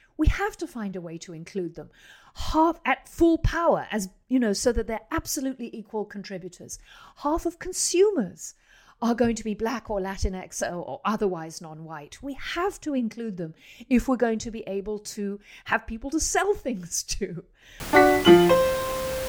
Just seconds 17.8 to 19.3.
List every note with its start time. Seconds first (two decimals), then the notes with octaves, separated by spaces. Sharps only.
17.93 D4 F#4 B6
18.25 F3 F4 F#7
18.49 C5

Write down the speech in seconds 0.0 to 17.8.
We have to find a way to include them. Half at full power as you know so that they're absolutely equal contributors. Half of consumers are going to be black or latinx or, or otherwise non-white. We have to include them if we're going to be able to have people to sell things to.